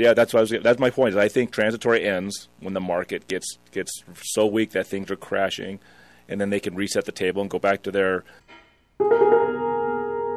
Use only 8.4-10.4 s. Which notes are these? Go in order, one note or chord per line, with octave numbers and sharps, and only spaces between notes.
G#4
A#4
G#4
A#4